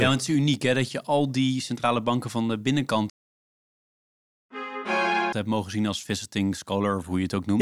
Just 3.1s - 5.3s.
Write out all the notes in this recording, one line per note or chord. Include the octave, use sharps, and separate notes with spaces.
C4 G#4
F#3 A3 F4 C#5 G5 G#5